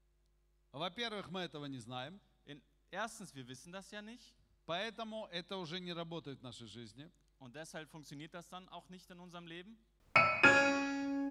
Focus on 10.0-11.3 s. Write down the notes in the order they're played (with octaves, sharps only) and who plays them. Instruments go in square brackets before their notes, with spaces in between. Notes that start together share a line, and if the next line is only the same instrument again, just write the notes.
[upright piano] E6 C#7 D#7
[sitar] C#4 [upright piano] F6 G#6 D#7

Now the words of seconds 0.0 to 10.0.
во-первых, мы этого не знаем, in, erstens, wir wissen das ja nicht. поэтому это уже не работает в нашей жизни. Und deshalb funktioniert das dann auch nicht in unserem Leben.